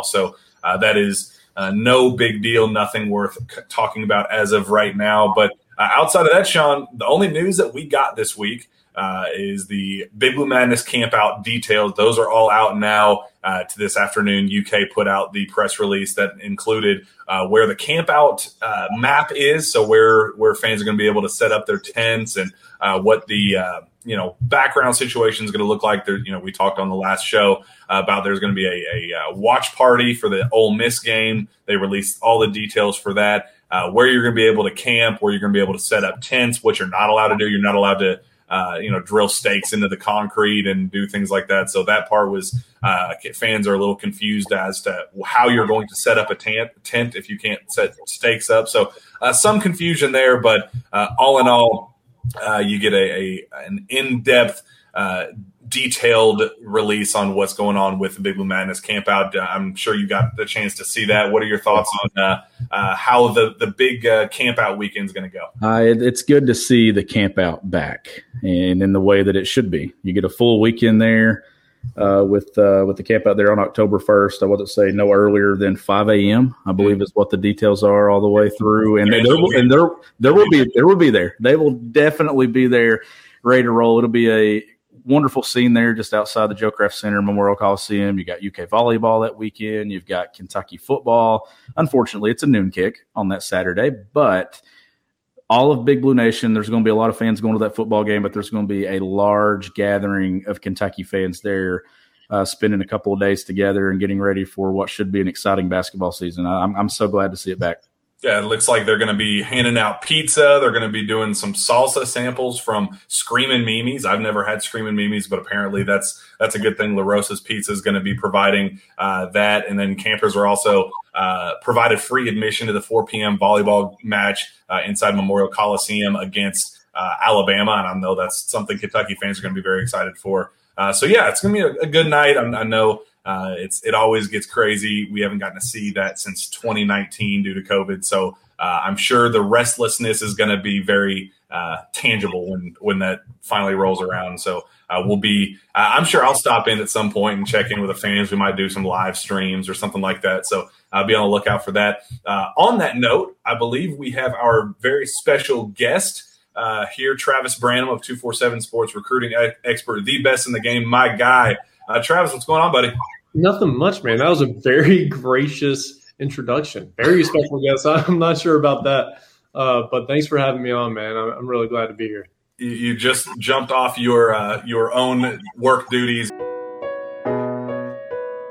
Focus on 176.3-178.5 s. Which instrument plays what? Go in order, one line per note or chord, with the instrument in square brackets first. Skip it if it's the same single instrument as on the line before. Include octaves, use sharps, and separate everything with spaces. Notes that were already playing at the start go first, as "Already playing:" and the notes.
Already playing: [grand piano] D#4 F#4
B4
C#5
[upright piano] B2 B3 G#4 [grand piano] D#5
[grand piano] C#5
B4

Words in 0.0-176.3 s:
So uh, that is uh, no big deal, nothing worth c- talking about as of right now. But outside of that, Shawn, the only news that we got this week uh, is the Big Blue Madness camp out details. Those are all out now. Uh, to this afternoon, UK put out the press release that included uh, where the camp out uh, map is, so where where fans are going to be able to set up their tents and uh, what the uh, you know background situation is going to look like. There, you know, we talked on the last show about there's going to be a, a, watch party for the Ole Miss game. They released all the details for that. Uh, where you're going to be able to camp, where you're going to be able to set up tents, what you're not allowed to do. You're not allowed to uh, you know, drill stakes into the concrete and do things like that. So that part was uh, fans are a little confused as to how you're going to set up a tent, tent if you can't set stakes up. So uh, some confusion there, but uh, all in all, uh, you get a, a an in depth. Detailed release on what's going on with the Big Blue Madness camp out. Uh, I'm sure you got the chance to see that. What are your thoughts on uh, uh, how the the big uh, camp out weekend is going to go? Uh, it, it's good to see the camp out back and in the way that it should be. You get a full weekend there uh, with with the camp out there on October 1st. I wasn't say no earlier than 5 a.m. I believe is what the details are all the way through. And there, will, and there there will be there will be there. They will definitely be there, ready to roll. It'll be a wonderful scene there just outside the Joe Craft Center Memorial Coliseum. You got UK volleyball that weekend. You've got Kentucky football. Unfortunately, it's a noon kick on that Saturday, but all of Big Blue Nation, there's going to be a lot of fans going to that football game, but there's going to be a large gathering of Kentucky fans there. Uh, spending a couple of days together and getting ready for what should be an exciting basketball season. I'm, I'm so glad to see it back. Yeah, it looks like they're going to be handing out pizza. They're going to be doing some salsa samples from Screaming Mimi's. I've never had Screaming Mimi's, but apparently that's that's a good thing. La Rosa's Pizza is going to be providing uh, that, and then campers are also uh, provided free admission to the 4 p.m. volleyball match uh, inside Memorial Coliseum against uh, Alabama, and I know that's something Kentucky fans are going to be very excited for. Uh, so yeah, it's going to be a, a, good night. I, I know uh, it's it always gets crazy. We haven't gotten to see that since 2019 due to COVID. So uh, I'm sure the restlessness is going to be very uh, tangible when when that finally rolls around. So uh, we'll be. Uh, I'm sure I'll stop in at some point and check in with the fans. We might do some live streams or something like that. So I'll be on the lookout for that. Uh, on that note, I believe we have our very special guest. here, Travis Branham of 247 Sports Recruiting Expert, the best in the game, my guy. Uh, Travis, what's going on, buddy? Nothing much, man. That was a very gracious introduction. Very special guest. I'm not sure about that, uh, but thanks for having me on, man. I'm, I'm really glad to be here. You, just jumped off your uh, your own work duties.